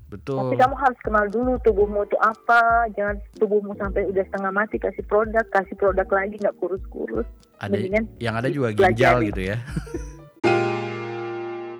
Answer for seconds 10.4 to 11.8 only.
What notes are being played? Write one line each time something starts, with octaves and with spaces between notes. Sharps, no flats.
A#2 G#3 F4 G4 D#7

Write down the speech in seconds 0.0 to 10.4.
betul. Tapi kamu harus kenal dulu tubuhmu itu apa. Jangan tubuhmu sampai udah setengah mati kasih produk, kasih produk lagi nggak kurus-kurus. Ada Mendingan yang ada juga ginjal gitu ya.